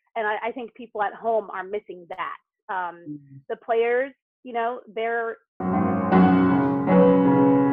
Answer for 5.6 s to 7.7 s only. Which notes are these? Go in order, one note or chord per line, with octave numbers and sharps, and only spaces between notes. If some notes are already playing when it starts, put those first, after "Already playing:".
Already playing: G#1 F#2 F#3 C#4 F#4
G#1
F#2 F#3 C#4 F#4
C#3
F#3 C#4 B4
C#3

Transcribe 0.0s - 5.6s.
and I, I think people at home are missing that. Um, mm-hmm. The players, you know, they're